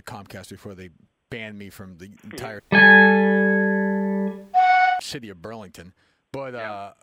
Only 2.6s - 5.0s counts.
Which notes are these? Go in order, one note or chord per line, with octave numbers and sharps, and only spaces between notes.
G3 A4 G#5
F#5